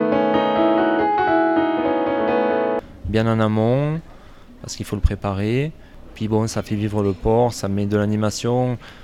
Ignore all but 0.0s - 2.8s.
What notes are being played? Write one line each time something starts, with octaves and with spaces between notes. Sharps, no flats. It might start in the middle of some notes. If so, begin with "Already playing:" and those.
Already playing: D#3 A3 B3
C#4
D#4
E4
F#4
G#4
F#4
E4
D#4
B3
C#4
C#4
A3
B3
A3